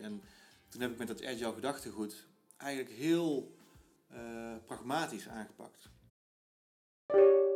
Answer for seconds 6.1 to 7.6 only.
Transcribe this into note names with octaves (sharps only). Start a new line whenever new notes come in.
G4 C#5 D5